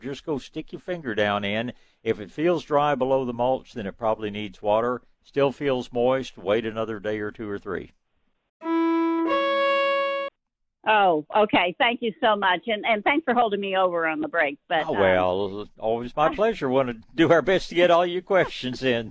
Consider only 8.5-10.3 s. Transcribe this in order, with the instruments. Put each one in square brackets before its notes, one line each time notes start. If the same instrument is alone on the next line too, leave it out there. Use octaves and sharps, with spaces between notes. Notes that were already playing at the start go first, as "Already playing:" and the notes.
[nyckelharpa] E4
C#5